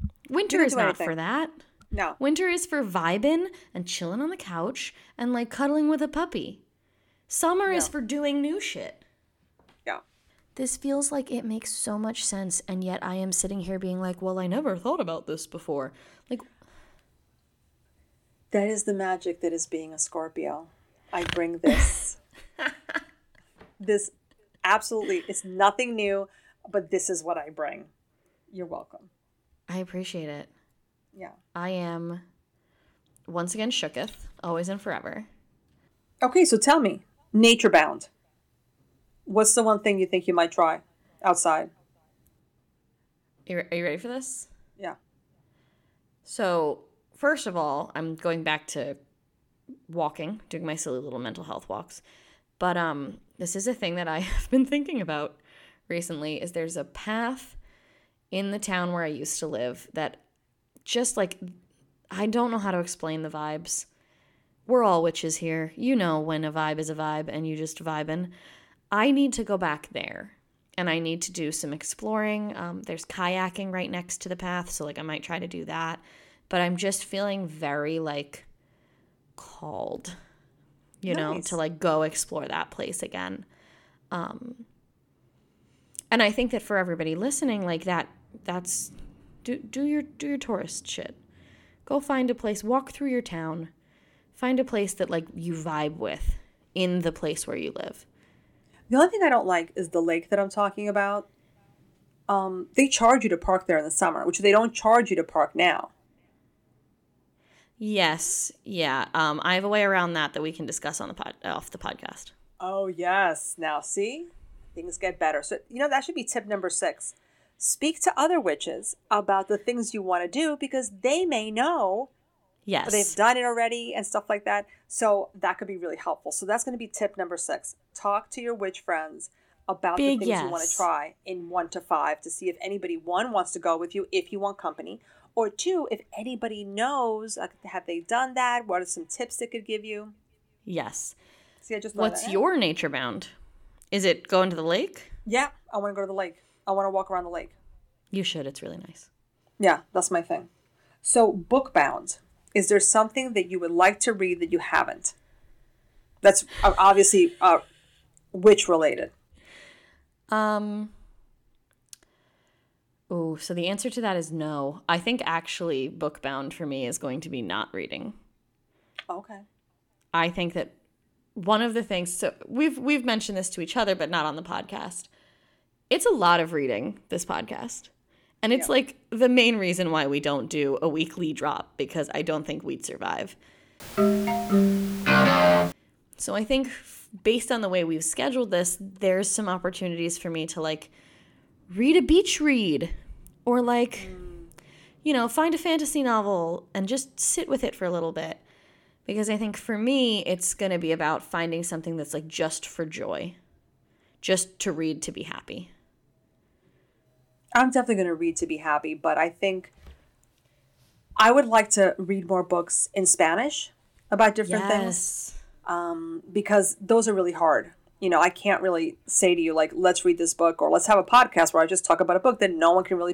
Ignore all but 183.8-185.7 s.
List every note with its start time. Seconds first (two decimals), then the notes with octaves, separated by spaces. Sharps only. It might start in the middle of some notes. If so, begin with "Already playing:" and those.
183.97 G#3 G4 D#5
184.27 F5 A#5
184.50 G3 G4 D5
185.07 C2
185.25 F2 C#5